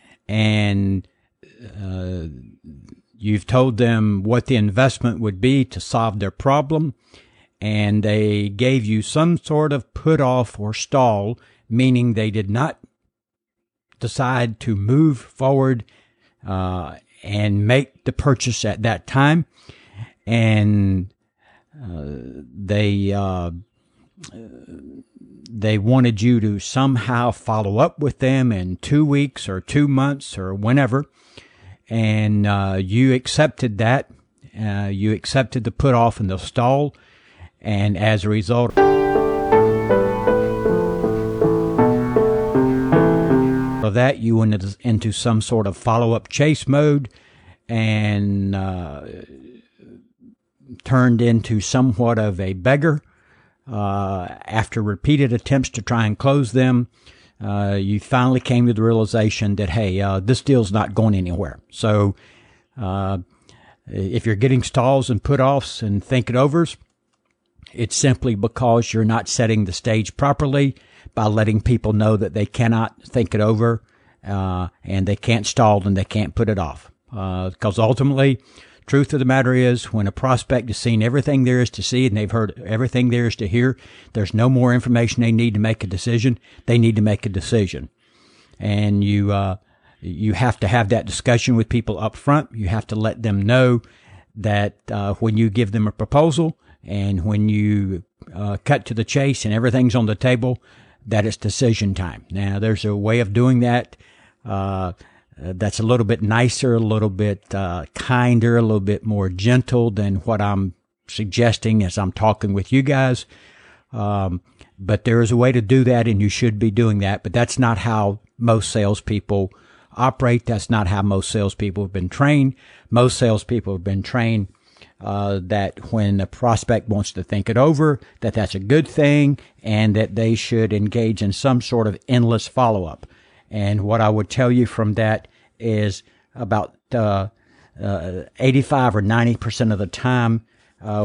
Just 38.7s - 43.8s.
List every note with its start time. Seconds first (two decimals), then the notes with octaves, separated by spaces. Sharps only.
38.77 D3 G4
39.15 A3
39.52 A2 A4
39.89 G3 B4
40.27 A2 B4
40.65 F3 A3
41.04 A2
41.41 E3 A3
41.78 B2 A4
42.16 A3
42.55 C3
42.92 E3 A3
43.30 C3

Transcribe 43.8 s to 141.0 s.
of that, you went into some sort of follow up chase mode, and uh, turned into somewhat of a beggar. Uh, after repeated attempts to try and close them, uh, you finally came to the realization that, hey, uh, this deal's not going anywhere. So, uh, if you're getting stalls and put offs and think it overs, it's simply because you're not setting the stage properly by letting people know that they cannot think it over, uh, and they can't stall and they can't put it off. Because uh, ultimately, Truth of the matter is, when a prospect has seen everything there is to see and they've heard everything there is to hear, there's no more information they need to make a decision. They need to make a decision. And you, uh, you have to have that discussion with people up front. You have to let them know that, uh, when you give them a proposal and when you, uh, cut to the chase and everything's on the table, that it's decision time. Now, there's a way of doing that. Uh, uh, that's a little bit nicer, a little bit uh, kinder, a little bit more gentle than what I'm suggesting as I'm talking with you guys. Um, but there is a way to do that, and you should be doing that. But that's not how most salespeople operate. That's not how most salespeople have been trained. Most salespeople have been trained uh, that when a prospect wants to think it over, that that's a good thing, and that they should engage in some sort of endless follow up. And what I would tell you from that is about uh, uh, 85 or 90 percent of the time uh,